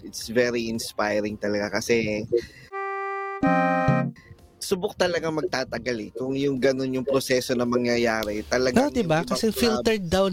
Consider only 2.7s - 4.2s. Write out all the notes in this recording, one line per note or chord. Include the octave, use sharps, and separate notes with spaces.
G4
F3 C4 C#4 D#5 G5
C#3 F3 A#3